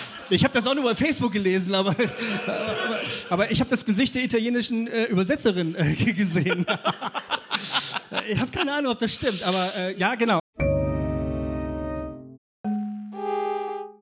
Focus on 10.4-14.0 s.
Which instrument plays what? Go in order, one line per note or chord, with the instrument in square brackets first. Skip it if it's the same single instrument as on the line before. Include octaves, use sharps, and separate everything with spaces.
[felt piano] G1 C#5 D7 [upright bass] C#2 [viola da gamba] C3 A3 [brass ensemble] D#4 D#5
[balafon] G#3
[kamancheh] G4 G#4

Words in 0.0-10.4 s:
Ich habe das auch nur bei Facebook gelesen, aber, aber, aber ich habe das Gesicht der italienischen äh, Übersetzerin äh, gesehen. ich habe keine Ahnung, ob das stimmt, aber äh, ja, genau.